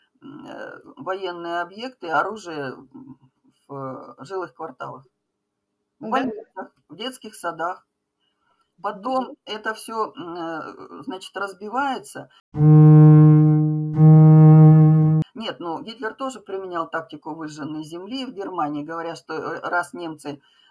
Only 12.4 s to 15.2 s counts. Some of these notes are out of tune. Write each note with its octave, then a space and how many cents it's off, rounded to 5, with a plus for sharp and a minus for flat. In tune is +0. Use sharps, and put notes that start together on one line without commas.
D#3 -30
D#3 +5